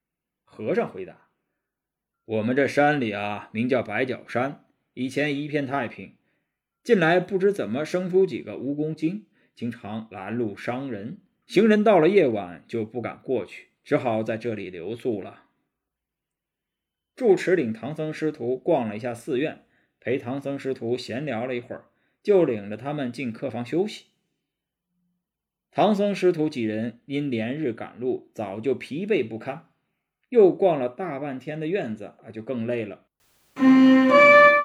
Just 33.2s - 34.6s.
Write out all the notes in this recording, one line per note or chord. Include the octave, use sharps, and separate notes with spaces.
C4
D5